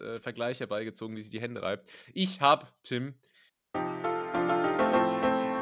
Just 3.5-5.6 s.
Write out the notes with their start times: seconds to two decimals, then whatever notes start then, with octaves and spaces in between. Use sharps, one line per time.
3.74 C3 F3 D#4 G4
4.04 F4 A4
4.33 C3 F3 D4 F4
4.48 F4 A4
4.64 D#4 G4
4.79 A3 C4
4.93 A2 F3 A3 C4
5.23 A3 C4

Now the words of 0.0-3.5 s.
äh, Vergleich herbeigezogen, die sich die Hände reibt. Ich habe, Tim,